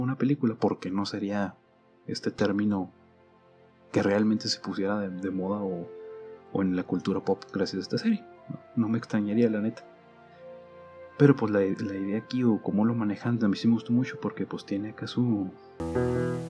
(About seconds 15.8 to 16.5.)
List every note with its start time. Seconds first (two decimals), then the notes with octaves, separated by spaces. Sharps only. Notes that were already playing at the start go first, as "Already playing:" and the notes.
Already playing: E2
15.95 B2
16.15 E3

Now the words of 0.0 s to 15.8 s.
una película, porque no sería este término que realmente se pusiera de, moda o, o en la cultura pop gracias a esta serie. No, me extrañaría, la neta. Pero pues la, idea aquí o cómo lo manejan a mí sí me gustó mucho porque pues tiene acá su...